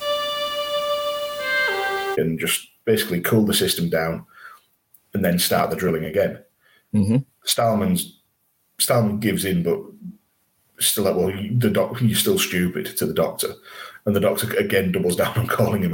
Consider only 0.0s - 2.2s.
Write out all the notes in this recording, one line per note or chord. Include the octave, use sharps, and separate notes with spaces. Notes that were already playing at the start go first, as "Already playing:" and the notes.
Already playing: D5
C5
G4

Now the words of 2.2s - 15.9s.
and just basically cool the system down, and then start the drilling again. hmm Stahlman's Stahlman gives in, but still like, well, you, the doc, you're still stupid to the doctor, and the doctor again doubles down on calling him